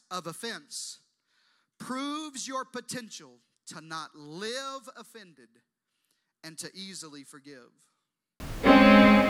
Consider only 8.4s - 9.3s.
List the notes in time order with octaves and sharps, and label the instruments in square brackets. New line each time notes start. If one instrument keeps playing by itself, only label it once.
[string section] G#3 C4 C#4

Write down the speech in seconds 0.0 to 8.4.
of offense proves your potential to not live offended and to easily forgive.